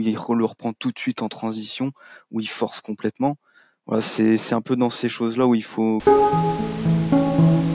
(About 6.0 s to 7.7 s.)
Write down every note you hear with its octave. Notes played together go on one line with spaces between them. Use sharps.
C#4 G#4
E3
A3
E3
C#4
E3